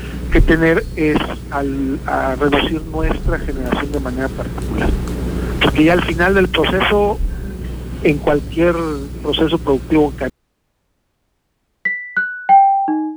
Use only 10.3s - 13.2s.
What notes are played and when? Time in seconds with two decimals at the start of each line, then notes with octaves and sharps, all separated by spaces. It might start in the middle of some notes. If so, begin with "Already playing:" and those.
11.85 B6
12.17 F#6
12.49 G5
12.88 D#4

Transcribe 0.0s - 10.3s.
tener es al, a reducir nuestra generación de manera particular. Porque ya al final del proceso, en cualquier proceso productivo,